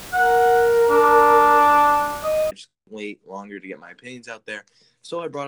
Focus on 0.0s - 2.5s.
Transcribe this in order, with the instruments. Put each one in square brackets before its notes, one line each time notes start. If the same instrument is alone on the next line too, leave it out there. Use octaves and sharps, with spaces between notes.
[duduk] A#4 [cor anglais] F#5
[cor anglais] D4
D#5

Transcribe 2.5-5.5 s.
just wait longer to get my opinions out there, so I brought